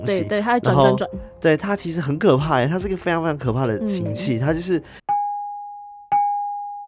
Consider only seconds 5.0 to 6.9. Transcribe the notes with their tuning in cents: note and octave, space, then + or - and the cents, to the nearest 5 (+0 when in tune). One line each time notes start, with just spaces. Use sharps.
G#5 -20
G#5 -25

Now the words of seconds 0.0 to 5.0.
对对，它转转转。对，它其实很可怕，它是一个非常非常可怕的形器，嗯、它就是